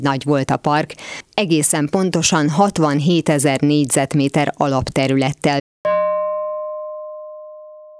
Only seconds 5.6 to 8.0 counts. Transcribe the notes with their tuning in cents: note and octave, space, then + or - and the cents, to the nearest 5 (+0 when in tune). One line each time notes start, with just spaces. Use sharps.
D#5 -25 C6 +0